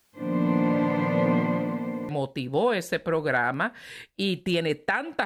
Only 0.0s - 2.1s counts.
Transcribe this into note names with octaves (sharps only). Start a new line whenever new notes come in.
A#2 D#3 F3 B3 D4 C5